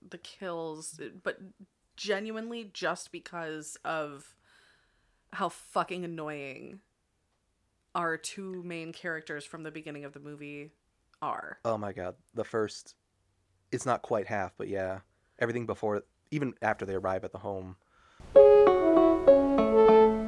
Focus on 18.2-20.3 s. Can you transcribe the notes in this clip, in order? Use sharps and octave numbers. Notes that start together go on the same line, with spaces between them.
G#4 C#5
F#4
E4
F#4
C#4 C#5
A3
A4
A3